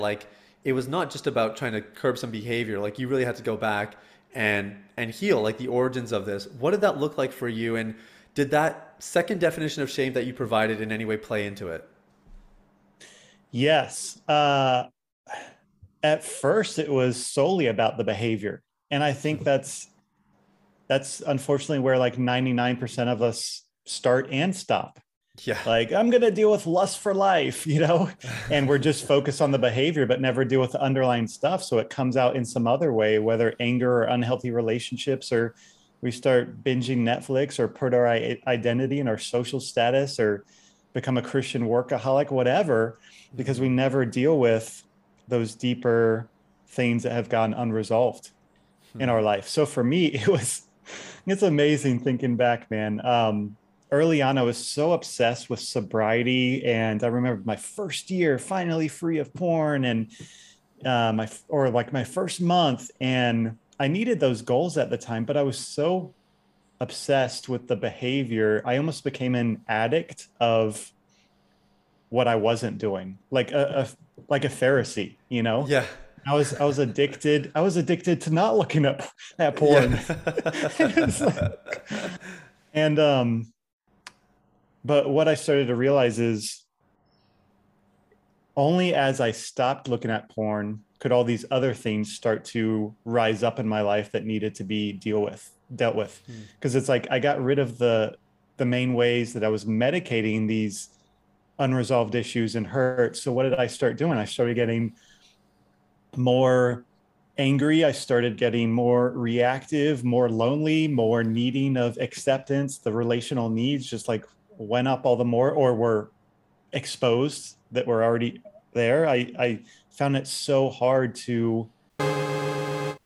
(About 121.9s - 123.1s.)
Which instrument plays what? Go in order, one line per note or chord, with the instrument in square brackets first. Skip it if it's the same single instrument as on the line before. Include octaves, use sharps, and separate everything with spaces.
[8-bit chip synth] D3 G#4 C5